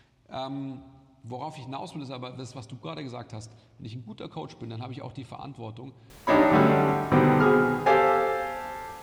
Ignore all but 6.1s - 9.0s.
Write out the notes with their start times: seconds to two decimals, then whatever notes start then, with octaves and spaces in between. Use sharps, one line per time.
6.27 A1 G2 D4 D#4 C#5 B5
6.51 D3 F#3 G3 A3 C#4
7.12 B2 D3 D#3 G3 B3 C4
7.40 B2 G#4 F6
7.86 G4 A4 C5 F5 G#5 A5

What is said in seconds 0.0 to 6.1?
Ähm, Worauf ich hinaus will, ist aber das, was du gerade gesagt hast. Wenn ich ein guter Coach bin, dann habe ich auch die Verantwortung,